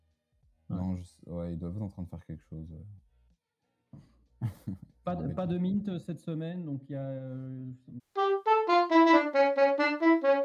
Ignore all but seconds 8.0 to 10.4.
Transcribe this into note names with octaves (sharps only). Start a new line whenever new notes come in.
G4
A4
F4
E4
E4
D4
C#4
C#4
D4
E4
C#4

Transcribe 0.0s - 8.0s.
Ouais. Non, je ouais, ils doivent être en train de faire quelque chose. Pas de, pas de mint euh, cette semaine, donc il y a, euh, il me